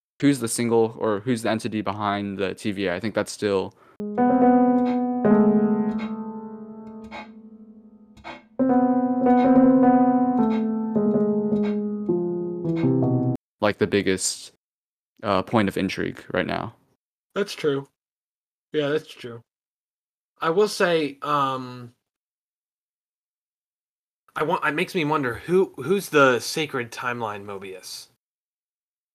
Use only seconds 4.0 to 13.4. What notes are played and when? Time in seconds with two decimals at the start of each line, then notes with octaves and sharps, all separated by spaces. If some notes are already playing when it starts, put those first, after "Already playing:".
Already playing: G#3
4.18 B3
4.30 C4
4.42 B3
5.25 G#3
5.30 A3
8.59 C4
8.69 B3
9.21 C4
9.26 B3
9.44 C4
9.56 C4
9.63 B3
9.83 B3
10.38 A3
10.96 G#3
11.05 A3
11.14 G#3
11.52 G#3
12.09 F3
12.64 E3
12.83 C3
13.02 B2